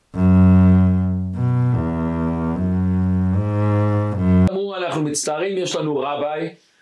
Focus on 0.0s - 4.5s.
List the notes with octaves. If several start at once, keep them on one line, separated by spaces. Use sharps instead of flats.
F#2
B2
E2
F#2
G#2
F#2